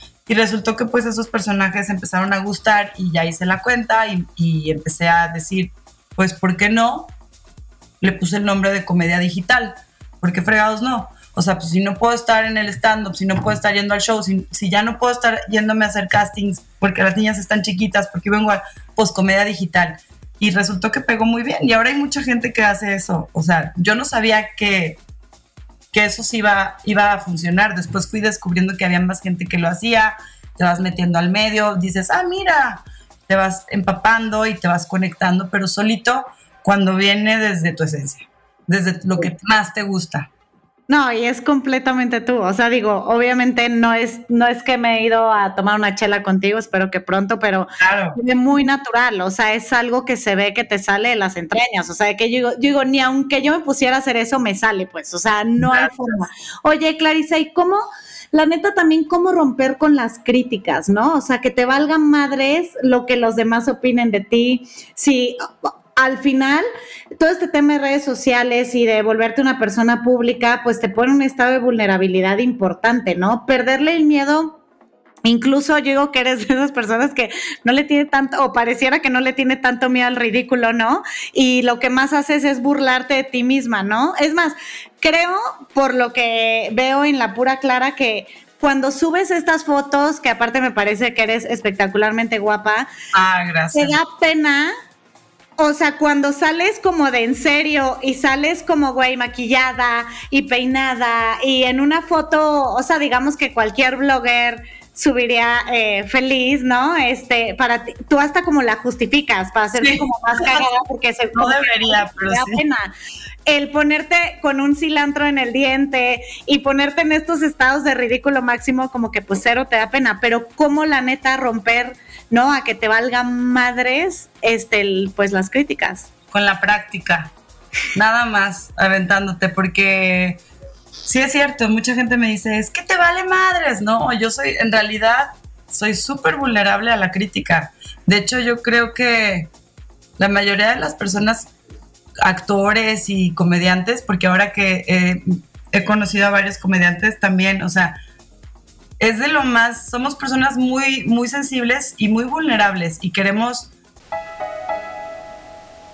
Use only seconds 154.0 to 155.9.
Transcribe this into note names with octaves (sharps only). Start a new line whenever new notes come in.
E5 G#5
D#5 F#5
E5 G#5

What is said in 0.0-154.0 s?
Y resultó que pues esos personajes empezaron a gustar y ya hice la cuenta y, empecé a decir, pues, ¿por qué no? Le puse el nombre de comedia digital. ¿Por qué fregados no? O sea, pues si no puedo estar en el stand-up, si no puedo estar yendo al show, si, si, ya no puedo estar yéndome a hacer castings porque las niñas están chiquitas, porque vengo a pues comedia digital. Y resultó que pegó muy bien. Y ahora hay mucha gente que hace eso. O sea, yo no sabía que que eso sí iba, iba a funcionar. Después fui descubriendo que había más gente que lo hacía, te vas metiendo al medio, dices, ah, mira, te vas empapando y te vas conectando, pero solito cuando viene desde tu esencia, desde lo que más te gusta. No, y es completamente tú. O sea, digo, obviamente no es, no es que me he ido a tomar una chela contigo, espero que pronto, pero es muy natural. O sea, es algo que se ve que te sale de las entrañas. O sea, que yo digo, ni aunque yo me pusiera a hacer eso, me sale, pues. O sea, no hay forma. Oye, Clarisa, ¿y cómo? La neta también cómo romper con las críticas, ¿no? O sea, que te valgan madres lo que los demás opinen de ti. Si al final, todo este tema de redes sociales y de volverte una persona pública, pues te pone en un estado de vulnerabilidad importante, ¿no? Perderle el miedo Incluso yo digo que eres de esas personas que no le tiene tanto, o pareciera que no le tiene tanto miedo al ridículo, ¿no? Y lo que más haces es burlarte de ti misma, ¿no? Es más, creo, por lo que veo en la pura clara, que cuando subes estas fotos, que aparte me parece que eres espectacularmente guapa, ah, gracias. te da pena o sea, cuando sales como de en serio y sales como, güey, maquillada y peinada y en una foto, o sea, digamos que cualquier blogger subiría eh, feliz, ¿no? Este, para ti, tú hasta como la justificas para hacerte como más cagada porque se no debería, pero da pena. El ponerte con un cilantro en el diente y ponerte en estos estados de ridículo máximo como que pues cero te da pena, pero cómo la neta romper ¿no? A que te valgan madres, este, pues las críticas. Con la práctica, nada más aventándote, porque Sí es cierto, mucha gente me dice, es que te vale madres, no, yo soy, en realidad, soy súper vulnerable a la crítica. De hecho, yo creo que la mayoría de las personas, actores y comediantes, porque ahora que eh, he conocido a varios comediantes también, o sea, es de lo más, somos personas muy, muy sensibles y muy vulnerables y queremos,